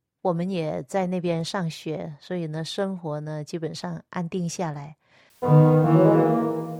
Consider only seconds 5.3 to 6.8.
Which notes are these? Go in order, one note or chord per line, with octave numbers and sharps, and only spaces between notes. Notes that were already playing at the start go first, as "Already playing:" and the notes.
D#3 B3
E3 A#3
F#3
G#3
A#3
A#3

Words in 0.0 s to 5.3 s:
我们也在那边上学，所以呢，生活呢基本上安定下来。